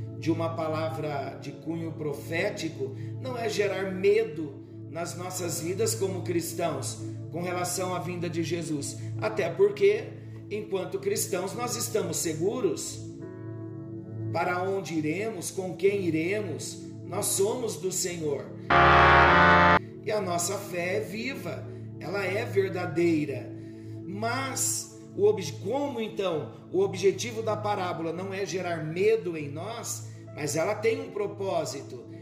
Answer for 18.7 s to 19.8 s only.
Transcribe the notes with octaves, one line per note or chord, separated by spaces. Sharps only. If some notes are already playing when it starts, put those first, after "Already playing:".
Already playing: D#2 C#3 F3 A#3
F#4
F2 D3 F3 F#4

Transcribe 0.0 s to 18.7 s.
de uma palavra de cunho profético, não é gerar medo nas nossas vidas como cristãos com relação à vinda de Jesus. Até porque, enquanto cristãos, nós estamos seguros para onde iremos, com quem iremos, nós somos do Senhor